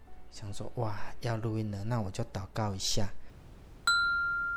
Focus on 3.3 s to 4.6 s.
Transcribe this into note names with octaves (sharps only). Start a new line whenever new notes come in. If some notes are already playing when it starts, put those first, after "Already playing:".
F6